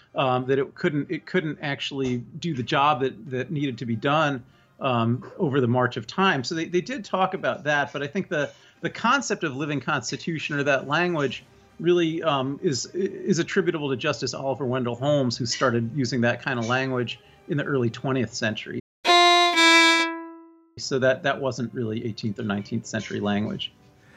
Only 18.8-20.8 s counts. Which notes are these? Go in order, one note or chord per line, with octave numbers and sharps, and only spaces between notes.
F4
E4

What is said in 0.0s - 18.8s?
um, that it couldn't it couldn't actually do the job that that needed to be done um, over the march of time. So they, they did talk about that, but I think the the concept of living constitution or that language really um, is is attributable to Justice Oliver Wendell Holmes, who started using that kind of language in the early 20th century.